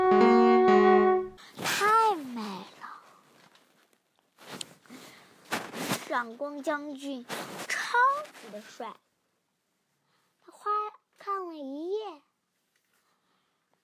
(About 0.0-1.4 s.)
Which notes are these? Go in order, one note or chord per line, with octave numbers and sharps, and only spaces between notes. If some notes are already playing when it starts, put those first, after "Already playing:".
Already playing: F#4
G#3
A#3
G#3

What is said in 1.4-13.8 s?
太美了！闪光将军超级的帅，他花看了一夜，